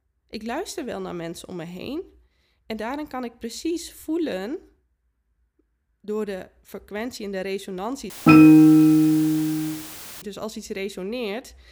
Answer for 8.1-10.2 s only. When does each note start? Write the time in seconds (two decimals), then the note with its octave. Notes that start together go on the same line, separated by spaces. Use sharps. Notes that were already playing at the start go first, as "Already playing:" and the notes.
8.26 D#3 E6 D#7